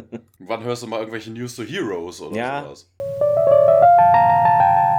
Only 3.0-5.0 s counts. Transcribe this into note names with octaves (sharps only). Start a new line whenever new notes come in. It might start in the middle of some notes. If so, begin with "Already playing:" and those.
Already playing: C#5
D5
E5
C#5
D5
E5
F5
A5
A#5
A#5
A5
G5
A5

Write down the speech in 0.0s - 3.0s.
wann hörst du mal irgendwelche News to Heroes oder ja, sowas?